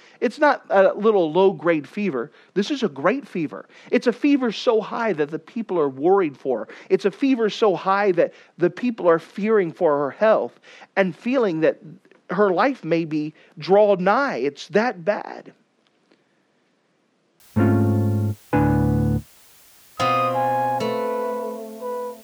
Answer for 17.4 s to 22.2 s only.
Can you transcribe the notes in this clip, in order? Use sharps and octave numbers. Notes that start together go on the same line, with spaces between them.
G#2 A3 C4 C#4 F4
D2 A2 B3 D4 B4 G#5
B2 C4 F4 D#6
G#5
A3 B4
B4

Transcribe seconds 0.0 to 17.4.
It's not a little low grade fever. This is a great fever. It's a fever so high that the people are worried for. It's a fever so high that the people are fearing for her health and feeling that her life may be drawn nigh. It's that bad.